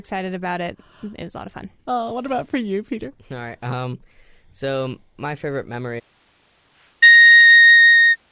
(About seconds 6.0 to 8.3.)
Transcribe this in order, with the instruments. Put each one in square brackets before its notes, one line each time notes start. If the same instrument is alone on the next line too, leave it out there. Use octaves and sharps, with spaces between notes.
[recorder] A#6